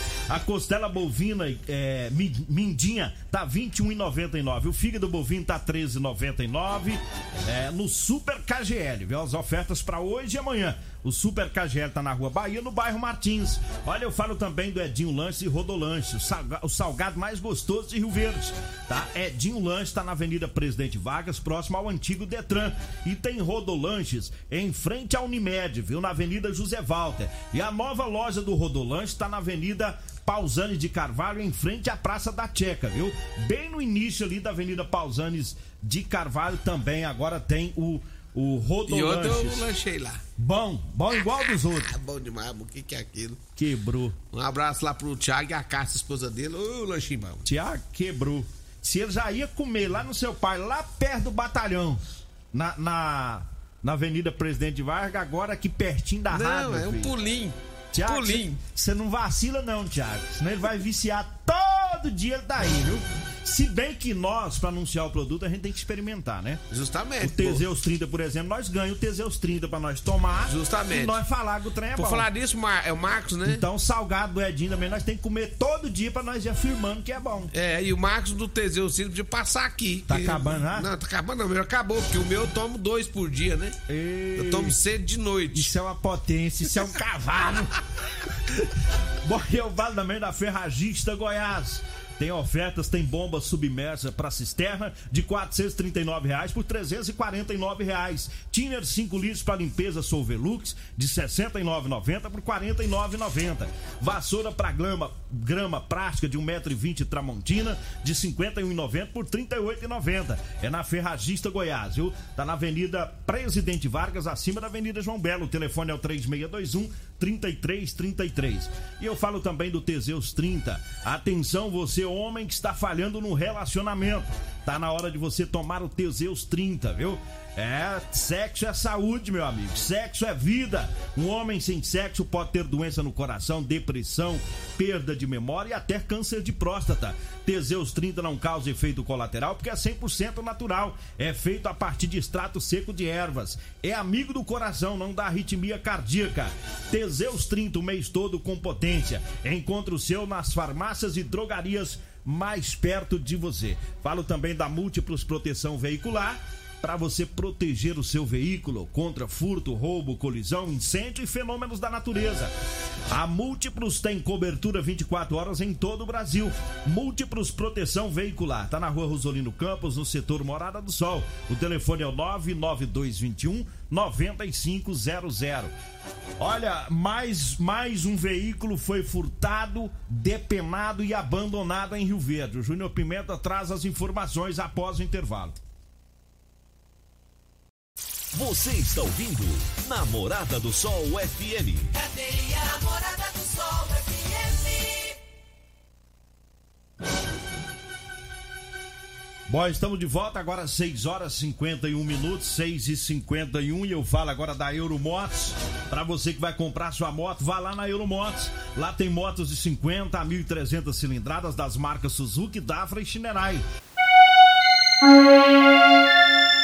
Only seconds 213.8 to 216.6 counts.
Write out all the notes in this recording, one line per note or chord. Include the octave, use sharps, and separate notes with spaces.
F#5
C7
C#4
F5
A6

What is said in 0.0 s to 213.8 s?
a costela bovina é, mi- mindinha tá 21,99, o fígado bovino tá 13,99 é, no Super KGL, viu? As ofertas para hoje e amanhã. O Super KGL tá na Rua Bahia, no bairro Martins. Olha, eu falo também do Edinho Lanches e Rodolanche, o salga- o salgado mais gostoso de Rio Verde, tá? Edinho Lanches tá na Avenida Presidente Vargas, próximo ao antigo Detran. E tem Rodolanches em frente à Unimed, viu? Na Avenida José Walter. E a nova loja do Rodolanche tá na Avenida Pausanes de Carvalho, em frente à Praça da Checa, viu? Bem no início ali da Avenida Pausanes de Carvalho também agora tem o o Rodolanches. E ontem eu lanchei lá. Bom, bom igual dos outros. bom demais, o que, que é aquilo? Quebrou. Um abraço lá pro Thiago e a Cássia, esposa dele. Ô, lanchinho bom. Tiago quebrou. Se ele já ia comer lá no seu pai, lá perto do batalhão, na, na, na Avenida Presidente Vargas, agora aqui pertinho da rádio. Não, é um pulinho. Tiago, você não vacila não, Tiago. Senão ele vai viciar todo dia ele tá aí, viu? Se bem que nós, para anunciar o produto, a gente tem que experimentar, né? Justamente. O Teseus 30, por exemplo, nós ganhamos o Teseus 30 para nós tomar. Justamente. E nós falar que o trem é Por bom. falar disso, é o Marcos, né? Então, salgado do Edinho também, nós temos que comer todo dia para nós ir afirmando que é bom. É, e o Marcos do Teseus 30 podia passar aqui. Tá que... acabando já? Não, tá acabando não, meu acabou, porque o meu eu tomo dois por dia, né? Ei. Eu tomo cedo de noite. Isso é uma potência, isso é um cavalo. Bom, eu falo também da Ferragista Goiás. Tem ofertas, tem bomba submersa para cisterna de 439 reais por 349 reais. Tiner 5 litros para limpeza Solvelux de R$ 69,90 por R$ 49,90. Vassoura para grama, grama prática de 1,20m Tramontina de R$ 51,90 por R$ 38,90. É na Ferragista Goiás, viu? Tá na Avenida Presidente Vargas, acima da Avenida João Belo. O telefone é o 3621 3333. E eu falo também do Teseus 30. Atenção, você homem que está falhando no relacionamento. Tá na hora de você tomar o Teseus 30, viu? É, sexo é saúde, meu amigo. Sexo é vida. Um homem sem sexo pode ter doença no coração, depressão, perda de memória e até câncer de próstata. Teseus 30 não causa efeito colateral porque é 100% natural. É feito a partir de extrato seco de ervas. É amigo do coração, não dá arritmia cardíaca. Teseus 30 o mês todo com potência. Encontre o seu nas farmácias e drogarias mais perto de você. Falo também da Múltiplos Proteção Veicular para você proteger o seu veículo contra furto, roubo, colisão, incêndio e fenômenos da natureza. A Múltiplos tem cobertura 24 horas em todo o Brasil. Múltiplos Proteção Veicular. Tá na rua Rosolino Campos, no setor Morada do Sol. O telefone é o 99221 9500. Olha, mais, mais um veículo foi furtado, depenado e abandonado em Rio Verde. O Júnior Pimenta traz as informações após o intervalo. Você está ouvindo Namorada do Sol FM. Cadê a Namorada do Sol FM? Bom, estamos de volta agora 6 horas 51 minutos, 6 e 51 e eu falo agora da Euromotos. Para você que vai comprar sua moto, vá lá na Euromotos. Lá tem motos de 50 a 1.300 cilindradas das marcas Suzuki, Dafra e Shinerai.